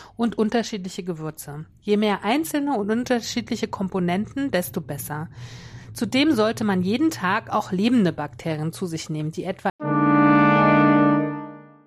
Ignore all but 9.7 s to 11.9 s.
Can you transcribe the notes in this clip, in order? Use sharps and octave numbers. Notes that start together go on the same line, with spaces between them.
D3 G#3 A#3 D4 D#4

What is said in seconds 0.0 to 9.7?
und unterschiedliche Gewürze. Je mehr einzelne und unterschiedliche Komponenten, desto besser. Zudem sollte man jeden Tag auch lebende Bakterien zu sich nehmen, die etwa